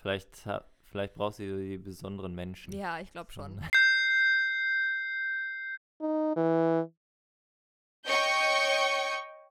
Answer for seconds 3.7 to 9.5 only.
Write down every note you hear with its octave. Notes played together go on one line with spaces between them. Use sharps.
G6 C7
D#4
E3
C#5 D#5 G5 C#6 G6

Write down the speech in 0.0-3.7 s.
Vielleicht, vielleicht braucht sie so die besonderen Menschen. Ja, ich glaube schon.